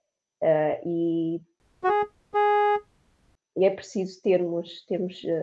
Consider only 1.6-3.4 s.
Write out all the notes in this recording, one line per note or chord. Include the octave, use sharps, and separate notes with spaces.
F#4
G#4
G#4